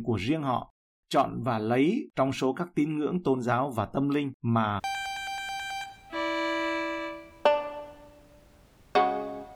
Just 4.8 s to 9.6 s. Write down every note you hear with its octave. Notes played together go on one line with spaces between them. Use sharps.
G5
E4 D5
D4
C#3 G#3 F#4